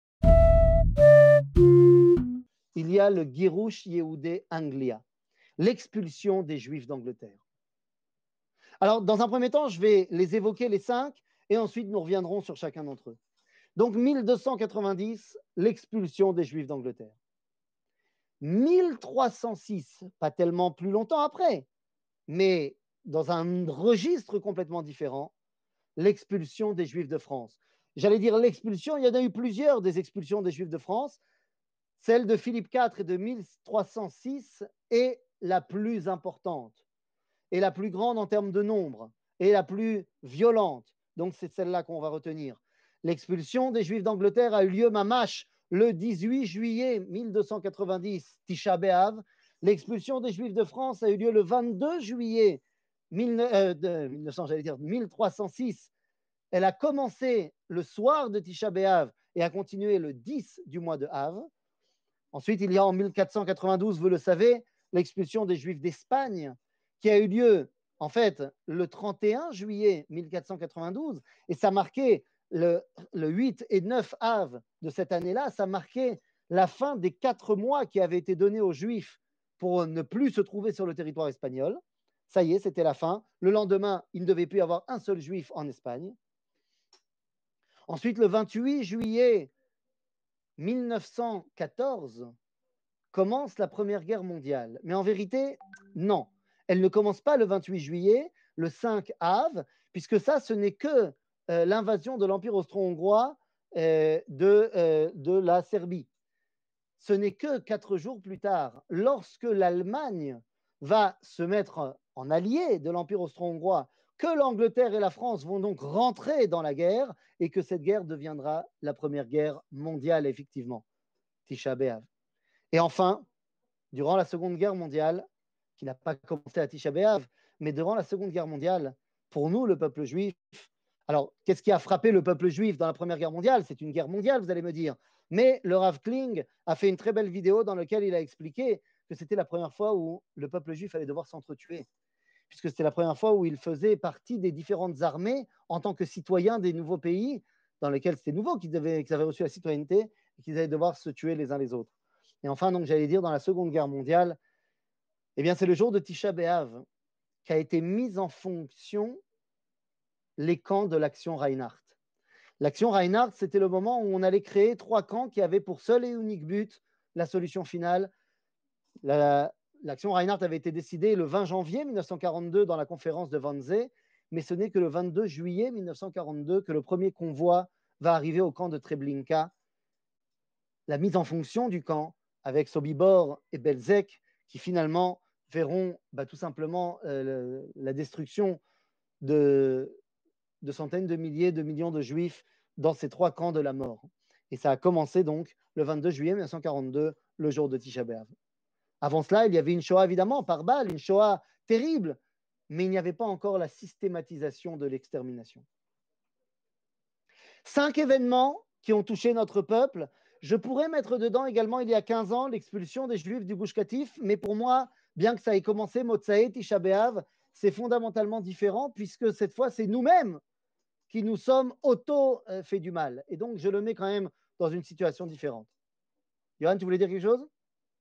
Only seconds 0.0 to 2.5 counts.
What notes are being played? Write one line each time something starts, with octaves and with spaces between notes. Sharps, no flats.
D#1 A1 E5
C#3 D5
C#3 F4
B3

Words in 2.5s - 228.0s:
il y a le Girush Yehoudé Anglia, l'expulsion des Juifs d'Angleterre. Alors, dans un premier temps, je vais les évoquer les cinq, et ensuite nous reviendrons sur chacun d'entre eux. Donc, 1290, l'expulsion des Juifs d'Angleterre. 1306, pas tellement plus longtemps après, mais dans un registre complètement différent, l'expulsion des Juifs de France. J'allais dire l'expulsion, il y en a eu plusieurs des expulsions des Juifs de France. Celle de Philippe IV et de 1306 est la plus importante et la plus grande en termes de nombre et la plus violente. Donc c'est celle-là qu'on va retenir. L'expulsion des Juifs d'Angleterre a eu lieu mamache le 18 juillet 1290, Tisha B'Av. L'expulsion des Juifs de France a eu lieu le 22 juillet 1900, euh, 1306, elle a commencé le soir de Tisha B'Av et a continué le 10 du mois de Av. Ensuite, il y a en 1492, vous le savez, l'expulsion des Juifs d'Espagne qui a eu lieu en fait le 31 juillet 1492 et ça marquait le, le 8 et 9 Av de cette année-là, ça marquait la fin des quatre mois qui avaient été donnés aux Juifs pour ne plus se trouver sur le territoire espagnol. Ça y est, c'était la fin. Le lendemain, il ne devait plus y avoir un seul juif en Espagne. Ensuite, le 28 juillet 1914, commence la Première Guerre mondiale. Mais en vérité, non. Elle ne commence pas le 28 juillet, le 5 Av, puisque ça, ce n'est que euh, l'invasion de l'Empire austro-hongrois euh, de, euh, de la Serbie. Ce n'est que quatre jours plus tard, lorsque l'Allemagne va se mettre en allié de l'Empire austro-hongrois, que l'Angleterre et la France vont donc rentrer dans la guerre et que cette guerre deviendra la première guerre mondiale, effectivement. Tisha B'Av. Et enfin, durant la Seconde Guerre mondiale, qui n'a pas commencé à Tisha B'Av, mais durant la Seconde Guerre mondiale, pour nous, le peuple juif, alors qu'est-ce qui a frappé le peuple juif dans la Première Guerre mondiale? C'est une guerre mondiale, vous allez me dire. Mais le Rav Kling a fait une très belle vidéo dans laquelle il a expliqué que c'était la première fois où le peuple juif allait devoir s'entretuer puisque c'était la première fois où il faisait partie des différentes armées en tant que citoyen des nouveaux pays dans lesquels c'était nouveau qu'ils avaient, reçu la citoyenneté et qu'ils allaient devoir se tuer les uns les autres. Et enfin, donc, j'allais dire, dans la Seconde Guerre mondiale, eh bien, c'est le jour de Tisha B'Av qu'a été mis en fonction les camps de l'action Reinhardt. L'action Reinhardt, c'était le moment où on allait créer trois camps qui avaient pour seul et unique but la solution finale. L'action Reinhardt avait été décidée le 20 janvier 1942 dans la conférence de Wannsee, mais ce n'est que le 22 juillet 1942 que le premier convoi va arriver au camp de Treblinka. La mise en fonction du camp avec Sobibor et Belzec qui finalement verront bah, tout simplement euh, la destruction de, de centaines de milliers, de millions de juifs dans ces trois camps de la mort. Et ça a commencé donc le 22 juillet 1942, le jour de Tisha B'Av. Avant cela, il y avait une Shoah évidemment par balle, une Shoah terrible, mais il n'y avait pas encore la systématisation de l'extermination. Cinq événements qui ont touché notre peuple. Je pourrais mettre dedans également, il y a 15 ans, l'expulsion des Juifs du Gush Katif, mais pour moi, bien que ça ait commencé Motsaï, Tisha B'Av, c'est fondamentalement différent puisque cette fois, c'est nous-mêmes qui nous sommes auto-fait du mal. Et donc, je le mets quand même dans une situation différente. Johan, tu voulais dire quelque chose?